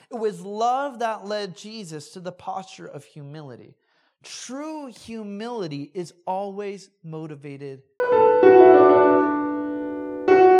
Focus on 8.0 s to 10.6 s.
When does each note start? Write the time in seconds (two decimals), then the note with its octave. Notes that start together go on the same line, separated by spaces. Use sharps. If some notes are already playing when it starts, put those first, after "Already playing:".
Already playing: B4
8.12 A4
8.43 F#4
8.59 E4
8.74 D4
8.89 D4
10.28 F#4